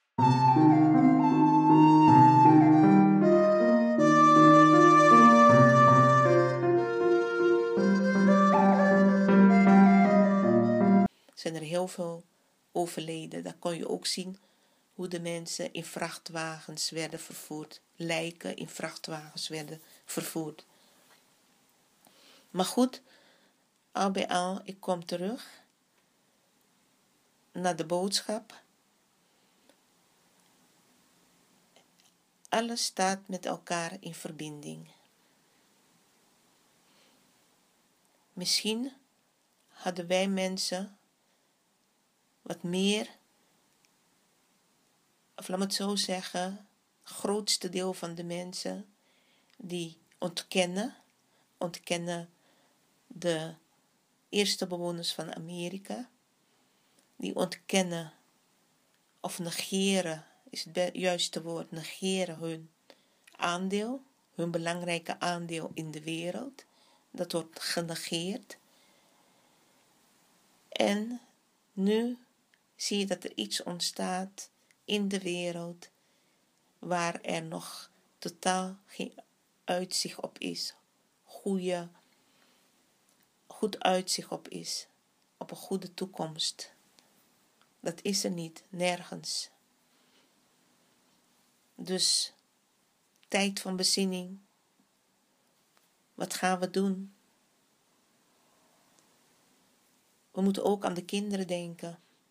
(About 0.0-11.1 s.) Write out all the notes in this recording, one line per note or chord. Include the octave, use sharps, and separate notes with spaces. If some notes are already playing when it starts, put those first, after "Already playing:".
C3 A5 A#5
A5
G5
D#3
G5
F5
C4 F5 G5
A#5
A5
D#3
A5
D#3 A#5
C3 A5
D#3 G5
F5
G5
G3
F4 D#5
A#3
D#3 D5
D#3
F4
A#3
C3
C3
F4 C5
F4
A#4
F4
F4
G3 C5
C5
G3
D5
G3 G5 A5
C5
D5
G3
D5
C5
G3 A#4
F5
G3 G5
F5
G3 D#5
D5
A#2 D#5
D#5
G3 F5